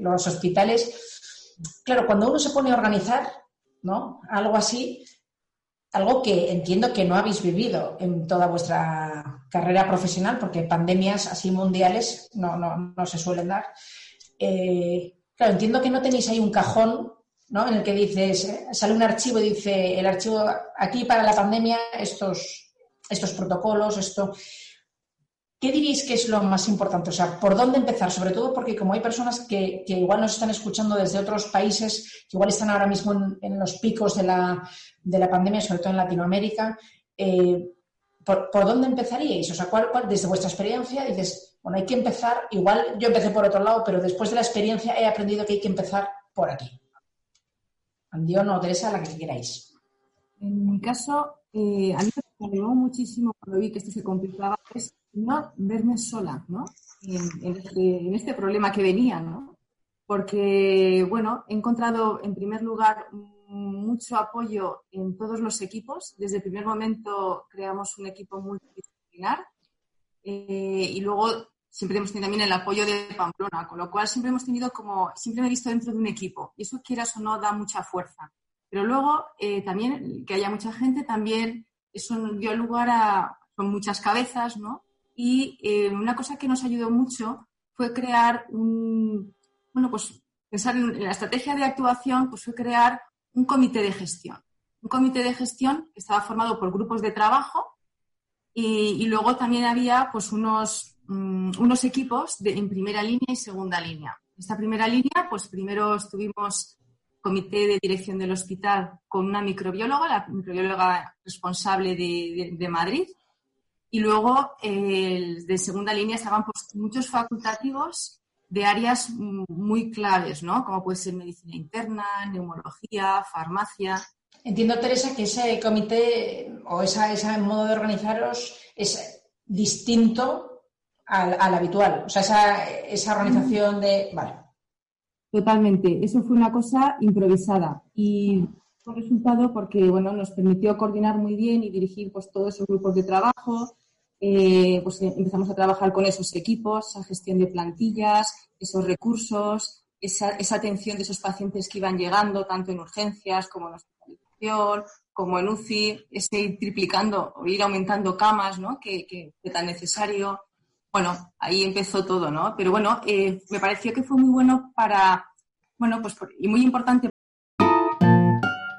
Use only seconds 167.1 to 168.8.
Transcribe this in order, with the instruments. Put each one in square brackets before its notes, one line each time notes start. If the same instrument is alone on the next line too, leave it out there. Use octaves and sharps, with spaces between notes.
[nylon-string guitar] E4 F4 A4 [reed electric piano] A#5 D#6
[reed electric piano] A#2 A5 [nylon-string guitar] F3
[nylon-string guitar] F#5 [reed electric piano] F6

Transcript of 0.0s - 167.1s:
los hospitales. Claro, cuando uno se pone a organizar, ¿no? Algo así, algo que entiendo que no habéis vivido en toda vuestra carrera profesional, porque pandemias así mundiales no, no, no se suelen dar. Eh, claro, entiendo que no tenéis ahí un cajón ¿no? En el que dices, eh, sale un archivo y dice, el archivo aquí para la pandemia, estos, estos protocolos, esto. ¿Qué diréis que es lo más importante? O sea, ¿por dónde empezar? Sobre todo porque como hay personas que, igual nos están escuchando desde otros países, que igual están ahora mismo en, los picos de la, de la, pandemia, sobre todo en Latinoamérica, eh, ¿por, dónde empezaríais? O sea, ¿cuál, ¿cuál, desde vuestra experiencia dices, bueno, hay que empezar, igual yo empecé por otro lado, pero después de la experiencia he aprendido que hay que empezar por aquí? Andión o Teresa, la que queráis. En mi caso, eh, a mí me animó muchísimo cuando vi que esto se complicaba es no verme sola, ¿no? Este, en, este, problema que venía, ¿no? Porque, bueno, he encontrado en primer lugar mucho apoyo en todos los equipos. Desde el primer momento creamos un equipo multidisciplinar eh, y luego siempre hemos tenido también el apoyo de Pamplona, con lo cual siempre hemos tenido como, siempre me he visto dentro de un equipo y eso quieras o no da mucha fuerza. Pero luego eh, también que haya mucha gente, también eso dio lugar a son muchas cabezas, ¿no? Y eh, una cosa que nos ayudó mucho fue crear un, bueno, pues pensar en la estrategia de actuación, pues fue crear un comité de gestión. Un comité de gestión que estaba formado por grupos de trabajo y, luego también había pues unos Mm, unos equipos de, en primera línea y segunda línea. Esta primera línea, pues primero estuvimos comité de dirección del hospital con una microbióloga, la microbióloga responsable de, Madrid, y luego de segunda línea estaban pues, muchos facultativos de áreas muy claves, ¿no? Como puede ser medicina interna, neumología, farmacia. Entiendo, Teresa, que ese comité o esa, ese modo de organizaros es distinto al, habitual. O sea, esa, esa organización de. Vale. Totalmente. Eso fue una cosa improvisada. Y fue resultado porque, bueno, nos permitió coordinar muy bien y dirigir pues todos esos grupos de trabajo. Eh, pues eh, empezamos a trabajar con esos equipos, esa gestión de plantillas, esos recursos, esa, esa atención de esos pacientes que iban llegando, tanto en urgencias como en hospitalización, como en UCI, ese ir triplicando o ir aumentando camas, ¿no? Que, que, tan necesario bueno, ahí empezó todo, ¿no? Pero bueno, eh, me pareció que fue muy bueno para, bueno, pues y muy importante